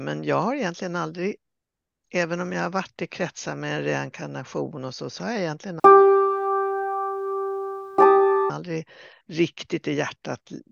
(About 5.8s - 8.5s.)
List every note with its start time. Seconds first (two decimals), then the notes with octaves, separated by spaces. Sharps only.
5.84 G4
7.98 G4 A5 D#6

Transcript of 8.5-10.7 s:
aldrig riktigt i hjärtat